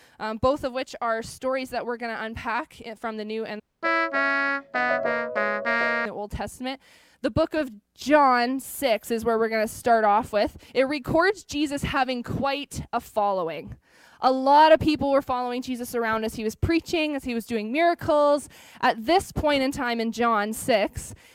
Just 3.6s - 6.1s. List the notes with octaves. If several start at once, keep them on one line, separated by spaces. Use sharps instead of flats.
E4 C#5 E5
C#4 C#5 E5
B3 D#5 F#5
C#5 E5
A#3 B4 D#5
G#3 C#5 E5
A#3 C#5 E5
B4 D#5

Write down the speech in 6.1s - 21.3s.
the Old Testament. The book of John 6 is where we're going to start off with. It records Jesus having quite a following. A lot of people were following Jesus around as he was preaching, as he was doing miracles. At this point in time in John 6,